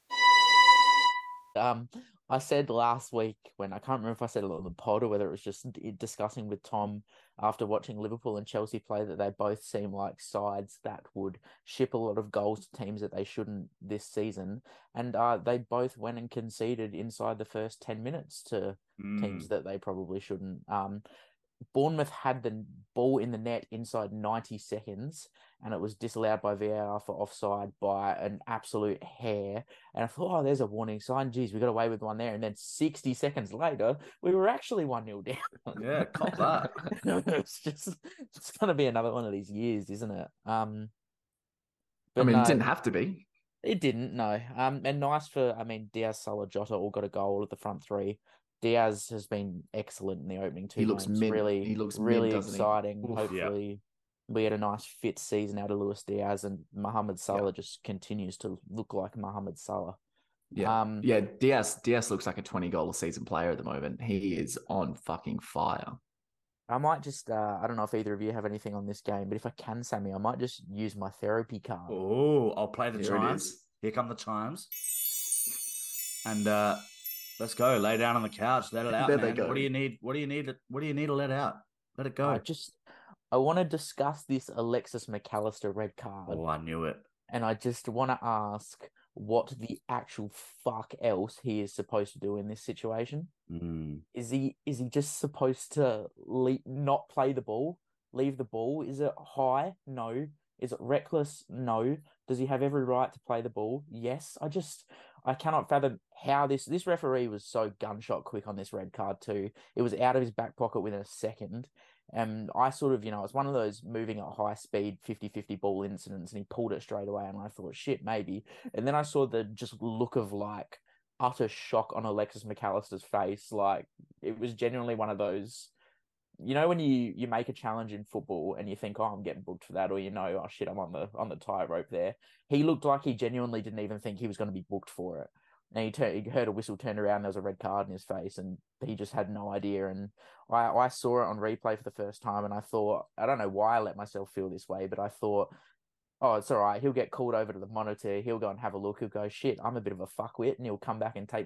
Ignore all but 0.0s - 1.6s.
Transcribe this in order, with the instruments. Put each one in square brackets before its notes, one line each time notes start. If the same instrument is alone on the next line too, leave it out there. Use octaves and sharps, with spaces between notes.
[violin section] B5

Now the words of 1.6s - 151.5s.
Um, I said last week when I can't remember if I said it on the pod or whether it was just discussing with Tom after watching Liverpool and Chelsea play that they both seem like sides that would ship a lot of goals to teams that they shouldn't this season, and uh, they both went and conceded inside the first ten minutes to mm. teams that they probably shouldn't. Um, Bournemouth had the ball in the net inside 90 seconds and it was disallowed by VAR for offside by an absolute hair. And I thought, oh, there's a warning sign. Geez, we got away with one there. And then 60 seconds later, we were actually 1 0 down. Yeah, cop that. it's just, it's going to be another one of these years, isn't it? Um, I mean, no, it didn't have to be. It didn't, no. Um, and nice for, I mean, Diaz, Salah, Jota all got a goal at the front three. Diaz has been excellent in the opening two. He looks games. Mid, really, he looks really mid, exciting. Oof, Hopefully, yeah. we had a nice fit season out of Luis Diaz, and Mohamed Salah yeah. just continues to look like Mohamed Salah. Yeah, um, yeah. Diaz Diaz looks like a twenty goal a season player at the moment. He is on fucking fire. I might just, uh, I don't know if either of you have anything on this game, but if I can, Sammy, I might just use my therapy card. Oh, I'll play the Here chimes. Here come the chimes. And uh, Let's go. Lay down on the couch. Let it out. There man. they go. What do you need? What do you need? What do you need to let out? Let it go. I just I want to discuss this Alexis Mac Allister red card. Oh, I knew it. And I just want to ask what the actual fuck else he is supposed to do in this situation. Mm. Is he is he just supposed to le- not play the ball, leave the ball? Is it high? No. Is it reckless? No. Does he have every right to play the ball? Yes. I just I cannot fathom how this this referee was so gunshot quick on this red card too. It was out of his back pocket within a second. And I sort of, you know, it's one of those moving at high speed 50-50 ball incidents and he pulled it straight away and I thought, shit, maybe. And then I saw the just look of like utter shock on Alexis Mac Allister's face. Like it was genuinely one of those you know when you you make a challenge in football and you think, oh, I'm getting booked for that, or you know, oh shit, I'm on the on the tightrope there. He looked like he genuinely didn't even think he was going to be booked for it. And he, turned, he heard a whistle turned around. There was a red card in his face, and he just had no idea. And I I saw it on replay for the first time, and I thought I don't know why I let myself feel this way, but I thought oh, it's all right. He'll get called over to the monitor. He'll go and have a look. He'll go, shit, I'm a bit of a fuckwit, and he'll come back and take